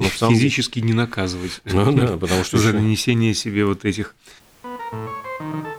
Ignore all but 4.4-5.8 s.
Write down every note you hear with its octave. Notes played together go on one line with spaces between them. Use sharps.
B3
A#4
A2
C#5
C5
D#3
D#3
A4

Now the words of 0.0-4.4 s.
Ну, сам... Физически не наказывать. Ну да, потому что... За нанесение себе вот этих